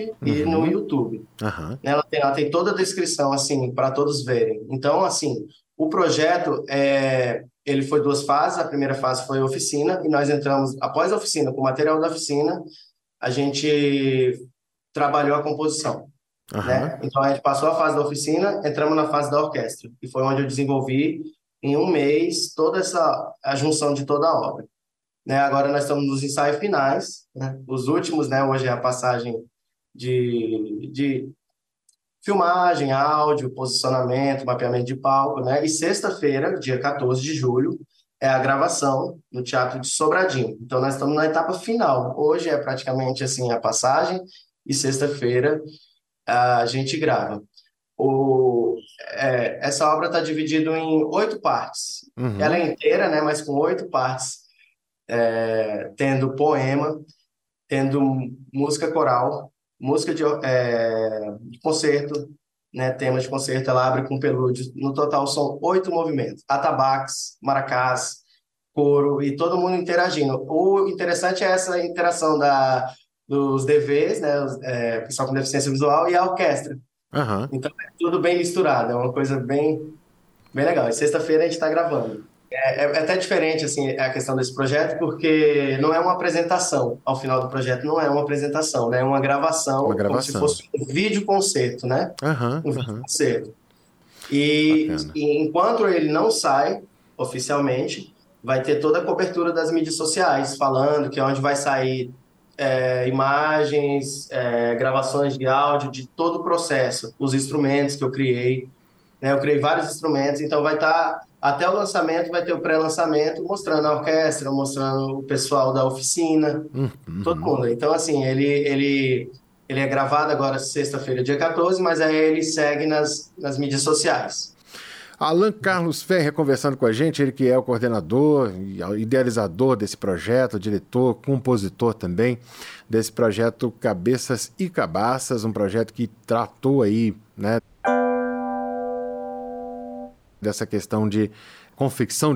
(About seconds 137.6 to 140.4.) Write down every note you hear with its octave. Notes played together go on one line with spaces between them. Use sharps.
B3 B4 D5 F5 G5